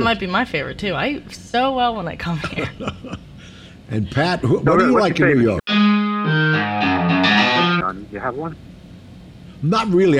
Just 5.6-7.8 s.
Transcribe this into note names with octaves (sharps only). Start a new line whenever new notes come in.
G#3
D#3
G#2
F#2
F2
F#2
G#2
B2
F3